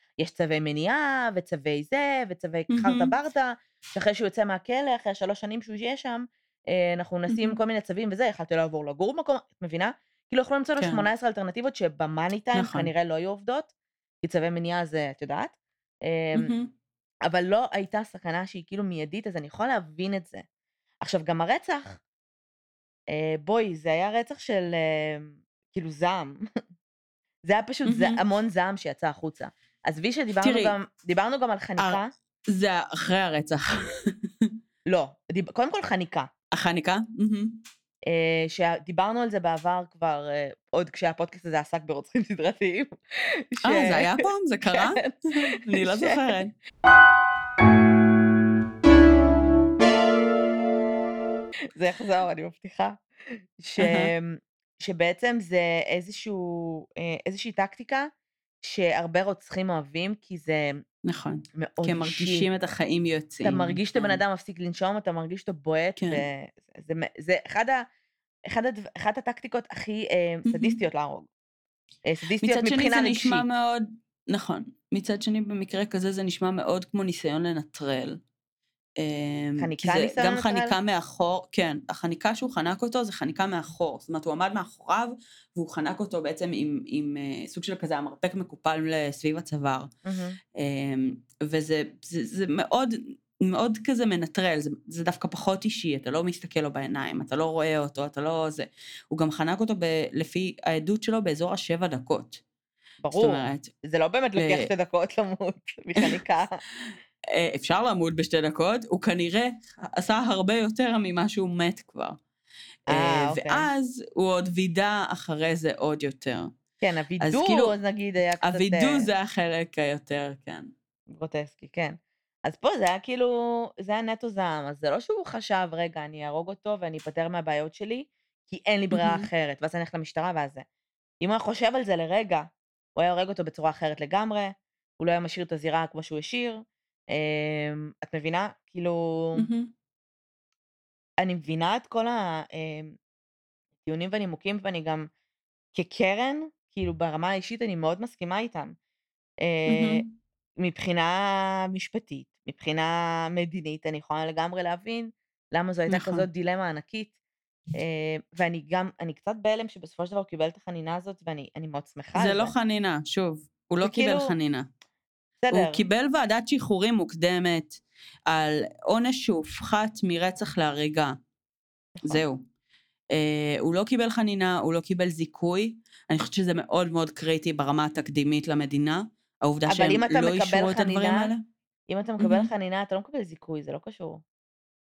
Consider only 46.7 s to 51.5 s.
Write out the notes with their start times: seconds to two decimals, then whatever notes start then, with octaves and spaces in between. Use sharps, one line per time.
46.84 F#5 G5 B5 C6 D#6 F#6
47.58 A2 F#4 G#5 G#6 C#7
48.84 C#2 C#4 D4 E4
49.79 A#3 F4 A4 D5 E5 F5